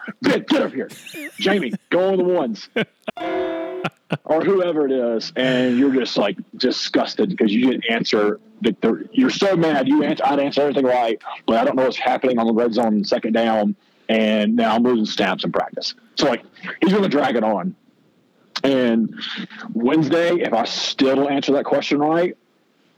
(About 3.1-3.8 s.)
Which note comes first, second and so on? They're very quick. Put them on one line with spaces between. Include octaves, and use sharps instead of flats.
F5 E4 C5 F#4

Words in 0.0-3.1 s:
Ben, get up here. Jamie, go on the ones